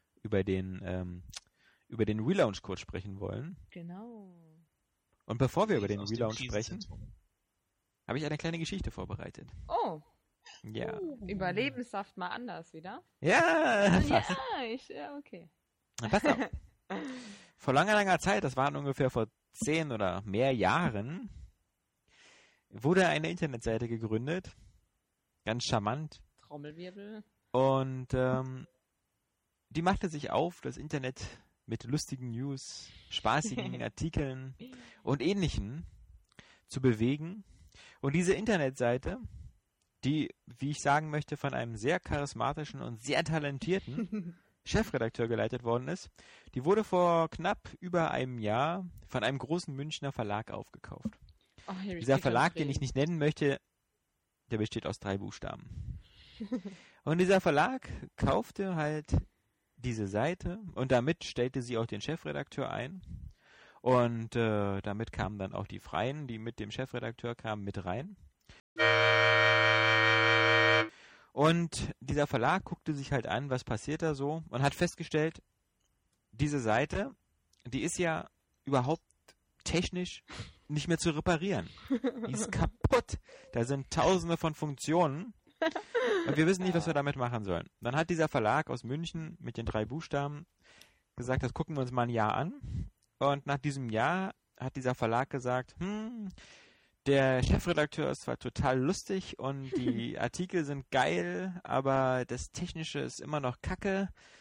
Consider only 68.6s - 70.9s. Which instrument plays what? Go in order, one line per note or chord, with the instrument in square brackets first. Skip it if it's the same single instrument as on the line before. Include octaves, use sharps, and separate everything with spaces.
[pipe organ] A2 A#4 D#5